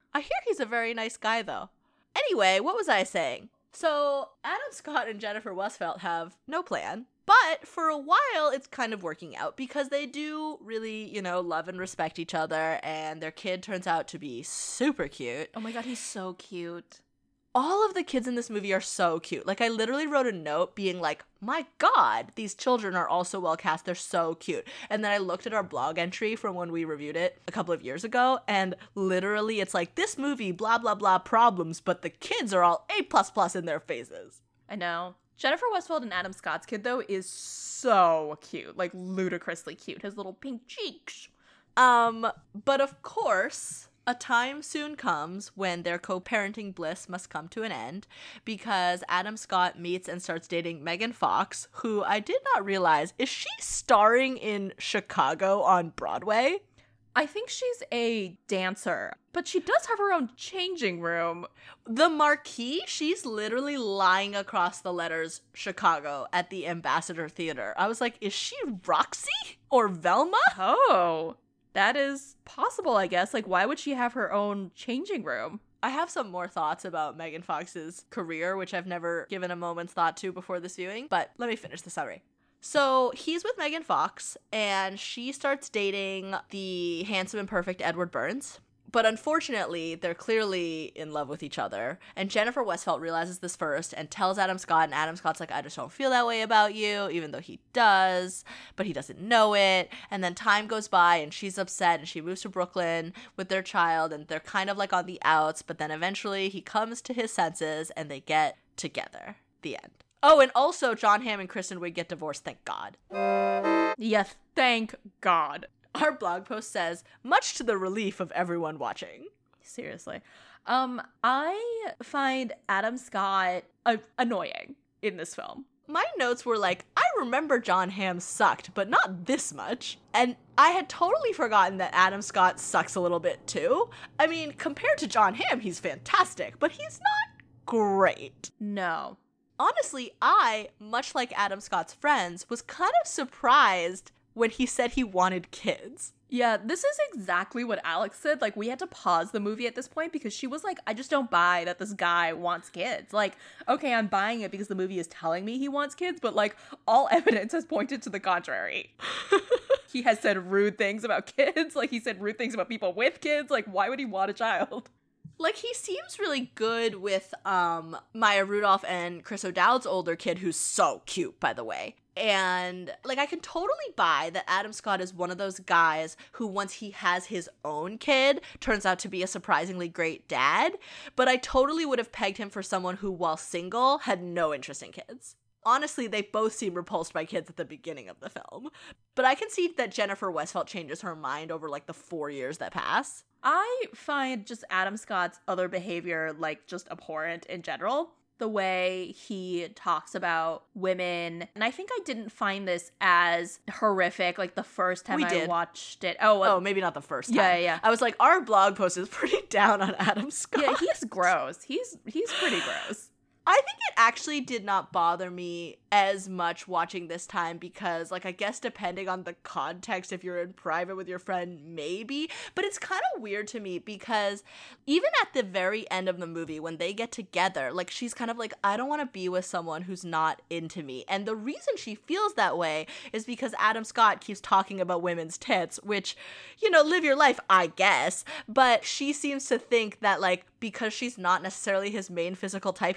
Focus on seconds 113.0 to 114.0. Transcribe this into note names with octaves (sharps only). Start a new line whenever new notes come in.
G3 C5 F5 D#6
E4 A4 C5 D#5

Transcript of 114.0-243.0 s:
Yes, thank God. Our blog post says, much to the relief of everyone watching. Seriously. Um, I find Adam Scott uh, annoying in this film. My notes were like, I remember Jon Hamm sucked, but not this much. And I had totally forgotten that Adam Scott sucks a little bit too. I mean, compared to Jon Hamm, he's fantastic, but he's not great. No honestly, I, much like Adam Scott's friends, was kind of surprised when he said he wanted kids. Yeah, this is exactly what Alex said. Like, we had to pause the movie at this point because she was like, I just don't buy that this guy wants kids. Like, okay, I'm buying it because the movie is telling me he wants kids, but like, all evidence has pointed to the contrary. he has said rude things about kids. Like, he said rude things about people with kids. Like, why would he want a child? like he seems really good with um Maya Rudolph and Chris O'Dowd's older kid who's so cute by the way. And like I can totally buy that Adam Scott is one of those guys who once he has his own kid turns out to be a surprisingly great dad, but I totally would have pegged him for someone who while single had no interest in kids honestly, they both seem repulsed by kids at the beginning of the film. But I can see that Jennifer Westfeldt changes her mind over like the four years that pass. I find just Adam Scott's other behavior like just abhorrent in general. The way he talks about women. And I think I didn't find this as horrific like the first time we I did. watched it. Oh, oh, maybe not the first time. Yeah, yeah. I was like, our blog post is pretty down on Adam Scott. Yeah, he's gross. He's he's pretty gross. I think it actually did not bother me as much watching this time because, like, I guess depending on the context, if you're in private with your friend, maybe. But it's kind of weird to me because even at the very end of the movie, when they get together, like, she's kind of like, I don't want to be with someone who's not into me. And the reason she feels that way is because Adam Scott keeps talking about women's tits, which, you know, live your life, I guess. But she seems to think that, like, because she's not necessarily his main physical type,